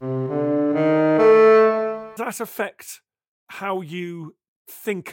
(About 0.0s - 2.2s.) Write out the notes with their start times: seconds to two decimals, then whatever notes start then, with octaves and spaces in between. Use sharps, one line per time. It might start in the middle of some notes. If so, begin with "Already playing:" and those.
Already playing: C3
0.28 D3
0.73 D#3
1.18 A3